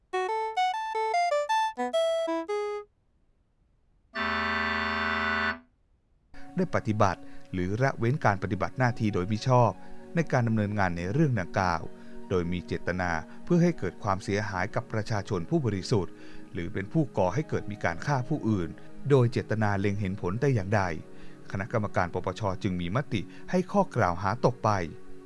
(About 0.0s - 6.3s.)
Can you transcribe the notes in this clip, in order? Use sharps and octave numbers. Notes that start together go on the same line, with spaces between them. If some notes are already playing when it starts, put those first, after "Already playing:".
F#4
A4
F#5
A5
A4
F5
D5
A5
B3
E5
E4
G#4
E2 A3 G4 F#6 A6